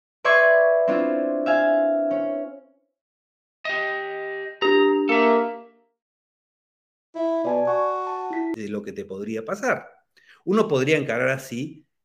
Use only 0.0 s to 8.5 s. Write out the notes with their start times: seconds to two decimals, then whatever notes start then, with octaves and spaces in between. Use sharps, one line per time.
0.24 B4 D5 E5 C6 C#6 G#6
0.88 C4 D4 E4 F4
1.46 E5 F5 G#5
2.11 C#4
3.65 G4 D#5
4.62 D4 G4 A#5
5.09 A#3 A4 E5
7.16 E4
7.45 B2 D5 G#5 A5
7.67 F#4 C#6
8.07 A5
8.30 E4 B6